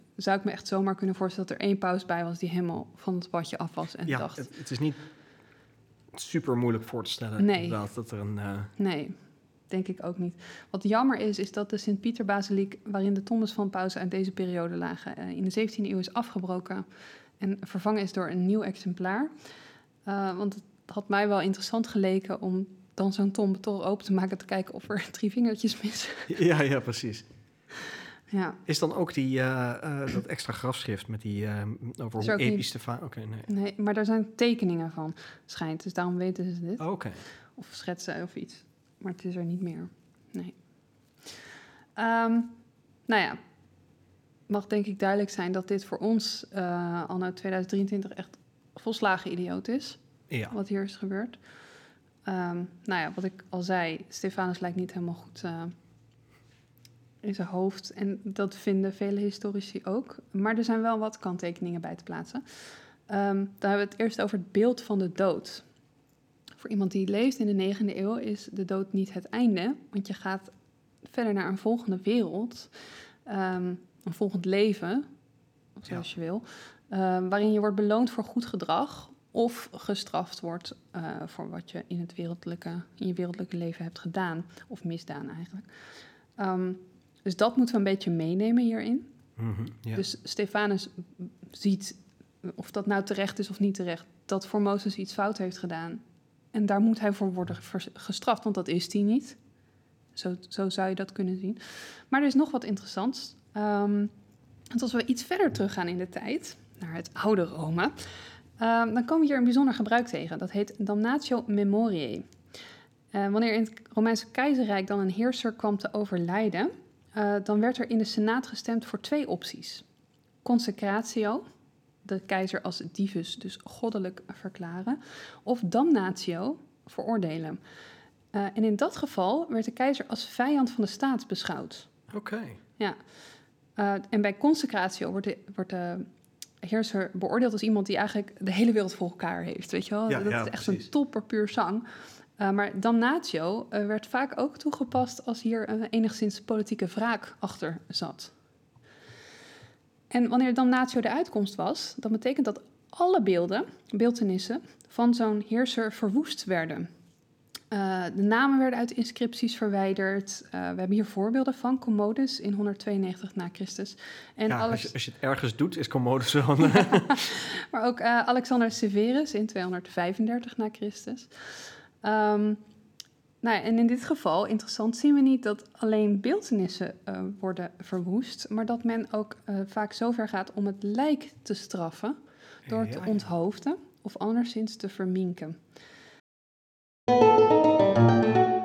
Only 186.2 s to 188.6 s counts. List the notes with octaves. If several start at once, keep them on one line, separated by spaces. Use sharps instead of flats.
B3
A4
A4
D#4
D#4
G3
A#2
G5
A3
F#4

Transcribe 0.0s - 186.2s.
zou ik me echt zomaar kunnen voorstellen dat er één paus bij was die helemaal van het padje af was en ja, dacht. Het, het is niet super moeilijk voor te stellen. Nee. Dat, dat er een. Uh... Nee, denk ik ook niet. Wat jammer is, is dat de Sint-Pieter-basiliek, waarin de tombes van pausen uit deze periode lagen, uh, in de 17e eeuw is afgebroken en vervangen is door een nieuw exemplaar. Want het had mij wel interessant geleken om dan zo'n tombe toch open te maken... te kijken of er drie vingertjes missen. Ja, ja, precies. Ja. Is dan ook die, uh, uh, dat extra grafschrift met die uh, over hoe episch Stefan... Oké, okay, nee. Nee, maar daar zijn tekeningen van, schijnt. Dus daarom weten ze dit. Oh, Oké. Okay. Of schetsen of iets. Maar het is er niet meer. Nee. Um, nou ja, mag denk ik duidelijk zijn dat dit voor ons anno 2023 echt volslagen idioot is. Ja. Wat hier is gebeurd. Um, nou ja, wat ik al zei, Stefanus lijkt niet helemaal goed uh, in zijn hoofd. En dat vinden vele historici ook. Maar er zijn wel wat kanttekeningen bij te plaatsen. Um, dan hebben we het eerst over het beeld van de dood. Voor iemand die leest in de 9e eeuw is de dood niet het einde. Want je gaat verder naar een volgende wereld. Um, een volgend leven, zoals ja. je wil. waarin je wordt beloond voor goed gedrag of gestraft wordt uh, voor wat je in, het wereldlijke, in je wereldlijke leven hebt gedaan. Of misdaan eigenlijk. Um, dus dat moeten we een beetje meenemen hierin. Mm -hmm, ja. Dus Stefanus ziet, of dat nou terecht is of niet terecht... dat Formosus iets fout heeft gedaan. En daar moet hij voor worden gestraft, want dat is hij niet. Zo, zo zou je dat kunnen zien. Maar er is nog wat interessants. Um, want als we iets verder teruggaan in de tijd, naar het oude Rome... Uh, dan komen we hier een bijzonder gebruik tegen. Dat heet damnatio memoriae. Uh, wanneer in het Romeinse keizerrijk dan een heerser kwam te overlijden... Uh, dan werd er in de senaat gestemd voor twee opties. Consecratio, de keizer als divus, dus goddelijk verklaren... of damnatio, veroordelen. en in dat geval werd de keizer als vijand van de staat beschouwd. Oké. Okay. Ja. en bij consecratio wordt de, wordt de heerser beoordeeld als iemand die eigenlijk de hele wereld voor elkaar heeft. Weet je wel? Ja, dat ja, is echt precies. een topper puur zang. Uh, maar damnatio uh, werd vaak ook toegepast als hier uh, enigszins politieke wraak achter zat. En wanneer damnatio de uitkomst was, dat betekent dat alle beelden, beeldenissen van zo'n heerser verwoest werden. Uh, de namen werden uit inscripties verwijderd. Uh, we hebben hier voorbeelden van Commodus in 192 na Christus. En ja, Alex... als, je, als, je, het ergens doet, is Commodus wel. maar ook uh, Alexander Severus in 235 na Christus. Um, nou ja, en in dit geval, interessant, zien we niet dat alleen beeldenissen worden verwoest, maar dat men ook vaak zover gaat om het lijk te straffen door te onthoofden of anderszins te verminken.